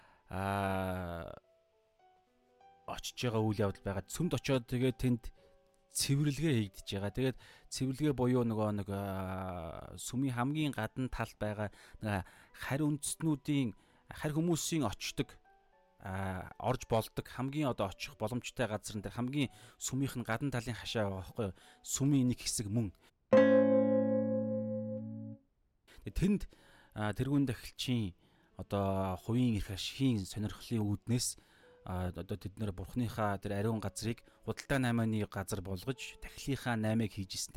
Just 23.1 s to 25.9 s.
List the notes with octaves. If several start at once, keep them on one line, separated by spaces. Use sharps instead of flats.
A2 C#4 C5